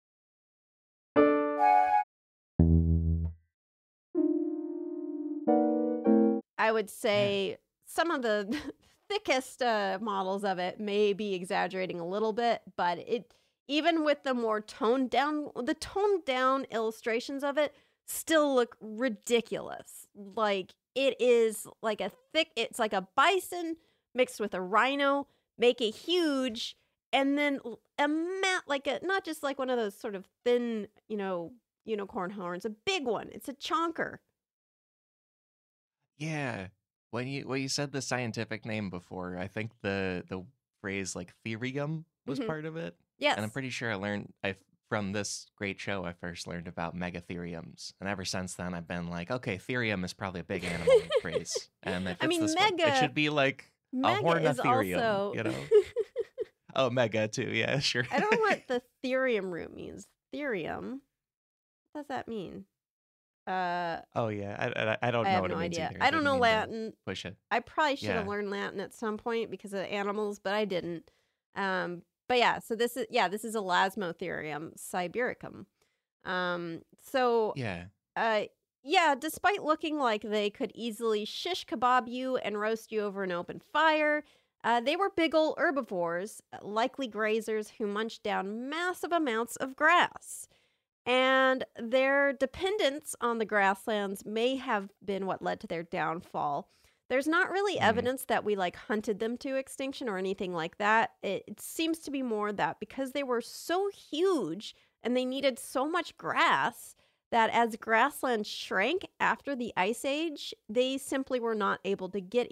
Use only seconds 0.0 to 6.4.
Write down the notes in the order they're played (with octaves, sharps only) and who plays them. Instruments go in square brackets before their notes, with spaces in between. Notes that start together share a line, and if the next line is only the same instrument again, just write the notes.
[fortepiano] D4 A4 D5
[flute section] F#5 G#5
[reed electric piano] E2
[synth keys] D4 D#4 F4
A#3 D#4 A#4 B4 D5 F#5
A3 C4 E4 A#4 C#5 G5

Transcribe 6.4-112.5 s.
I would say some of the thickest uh, models of it may be exaggerating a little bit, but it even with the more toned down, the toned down illustrations of it still look ridiculous. Like it is like a thick, it's like a bison mixed with a rhino, make it huge, and then a mat like a not just like one of those sort of thin, you know, unicorn horns, a big one. It's a chonker. Yeah. When you when you said the scientific name before, I think the the phrase like therium was Mhm. part of it. Yes. And I'm pretty sure I learned I from this great show I first learned about megatheriums. And ever since then I've been like, okay, therium is probably a big animal phrase. And I mean, this one, mega- it should be like a Mega is hornatherium, also you know. Oh, mega too. Yeah, sure. I don't know what the therium root means. Therium. What does that mean? Uh, oh yeah, I, I, I don't I know have what no idea. I don't know Latin. Push it. I probably should have learned Latin at some point because of animals, but I didn't. Um, but yeah, so this is yeah, this is Elasmotherium sibiricum. Um, so Yeah. uh, yeah, despite looking like they could easily shish kebab you and roast you over an open fire, uh, they were big ol' herbivores, likely grazers who munched down massive amounts of grass. And their dependence on the grasslands may have been what led to their downfall. There's not really evidence that we like hunted them to extinction or anything like that. It, it seems to be more that because they were so huge and they needed so much grass that as grassland shrank after the ice age, they simply were not able to get